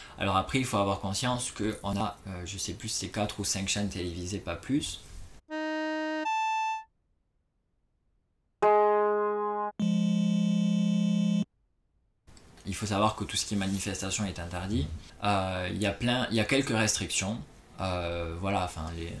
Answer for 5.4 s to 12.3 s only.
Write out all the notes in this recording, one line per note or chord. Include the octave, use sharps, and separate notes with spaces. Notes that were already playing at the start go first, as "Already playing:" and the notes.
D#4
A5
G#3
F3 G#3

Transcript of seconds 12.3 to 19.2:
Il faut savoir que tout ce qui est manifestation est interdit. Euh, il y a y a quelques restrictions. Euh, voilà, enfin,